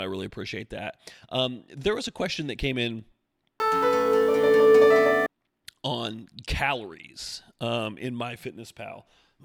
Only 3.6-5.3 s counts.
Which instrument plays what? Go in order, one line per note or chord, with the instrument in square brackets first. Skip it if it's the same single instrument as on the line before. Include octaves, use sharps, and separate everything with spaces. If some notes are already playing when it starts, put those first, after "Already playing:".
Already playing: [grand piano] A4
[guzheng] F#2
[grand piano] B4
[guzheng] A3
A3
[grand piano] D5
[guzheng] D3
[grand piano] D5
[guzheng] A3
[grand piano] D5
[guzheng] B3
[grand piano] D5
E5
[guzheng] B3
[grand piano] D5